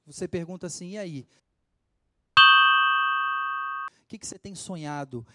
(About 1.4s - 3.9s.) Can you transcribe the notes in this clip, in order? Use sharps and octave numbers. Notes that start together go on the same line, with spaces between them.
C#6 D#6 G6 E7 F#7 G7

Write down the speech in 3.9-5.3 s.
O que, que você tem sonhado?